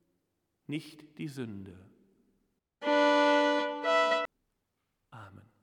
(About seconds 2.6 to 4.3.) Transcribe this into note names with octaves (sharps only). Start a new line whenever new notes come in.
D4 B4
B4 E5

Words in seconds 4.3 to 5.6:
Amen.